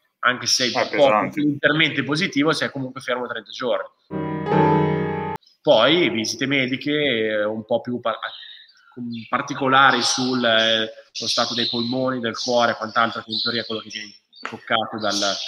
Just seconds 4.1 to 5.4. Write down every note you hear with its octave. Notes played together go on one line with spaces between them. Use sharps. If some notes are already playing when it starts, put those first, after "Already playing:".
Already playing: F#2 D#3 G3
G#4
F#2 D#3 G3 A4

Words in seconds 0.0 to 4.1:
anche se sei ah, intermente positivo, sei comunque fermo 30 giorni.